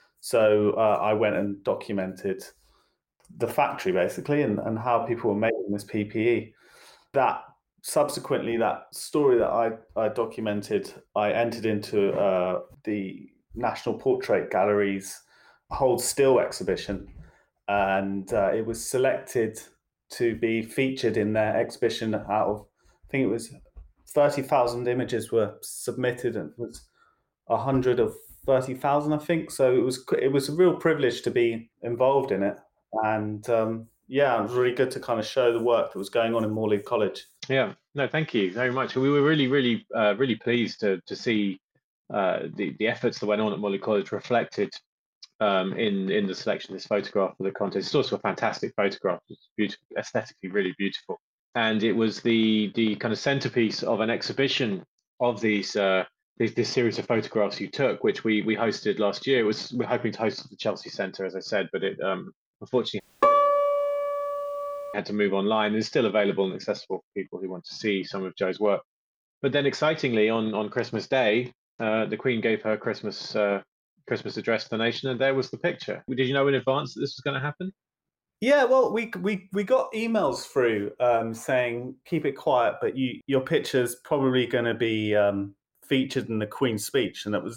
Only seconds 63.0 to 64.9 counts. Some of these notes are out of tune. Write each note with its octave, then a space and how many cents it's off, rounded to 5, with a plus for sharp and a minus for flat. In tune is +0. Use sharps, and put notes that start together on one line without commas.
D5 -40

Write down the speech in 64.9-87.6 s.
had to move online. It's still available and accessible for people who want to see some of Joe's work. But then, excitingly, on on Christmas Day, uh, the Queen gave her Christmas uh, Christmas address to the nation, and there was the picture. Did you know in advance that this was going to happen? Yeah, well, we we we got emails through um, saying keep it quiet, but you your picture's probably going to be um, featured in the Queen's speech, and that was